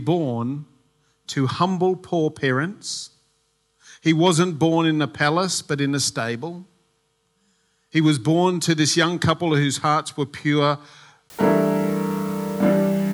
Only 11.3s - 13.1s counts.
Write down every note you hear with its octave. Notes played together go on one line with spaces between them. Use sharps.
G2 E3 A3 E4 A#4
G2 E3 G3 D4